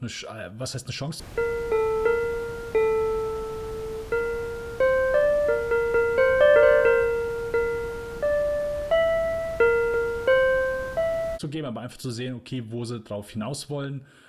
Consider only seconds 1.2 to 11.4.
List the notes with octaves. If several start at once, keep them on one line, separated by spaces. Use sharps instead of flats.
A#4
A4
A#4
A4
A#4
C5
D5
A#4
A#4
A#4
C5
D5
A#4
C5
A#4
A#4
D5
E5
A#4
A#4
C5
E5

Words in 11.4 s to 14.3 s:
zu geben, aber einfach zu sehen, okay, wo sie drauf hinaus wollen.